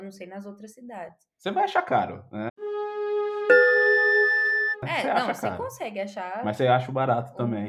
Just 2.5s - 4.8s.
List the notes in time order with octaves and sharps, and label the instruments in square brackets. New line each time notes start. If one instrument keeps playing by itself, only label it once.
[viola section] G#4
[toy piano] B4 [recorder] A6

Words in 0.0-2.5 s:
Eu não sei nas outras cidades. você vai achar caro, né?